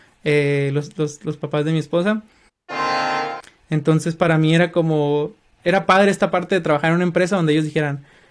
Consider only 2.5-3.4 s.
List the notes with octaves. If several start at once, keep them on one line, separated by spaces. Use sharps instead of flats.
A#2 D3 D#3 C4 F4 C5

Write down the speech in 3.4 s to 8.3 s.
Entonces para mí era como, era padre esta parte de trabajar en una empresa donde ellos dijeran,